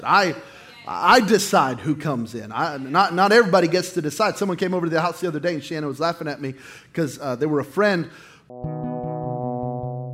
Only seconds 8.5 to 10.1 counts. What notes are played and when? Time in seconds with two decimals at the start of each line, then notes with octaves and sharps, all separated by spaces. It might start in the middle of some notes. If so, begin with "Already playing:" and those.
Already playing: B2
8.64 D#3
8.84 B3
9.03 D#3
9.23 C3
9.43 B3
9.63 C3
9.83 C3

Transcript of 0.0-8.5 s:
I, I decide who comes in. I, not, not everybody gets to decide. Someone came over to the house the other day and Shannon was laughing at me because uh, they were a friend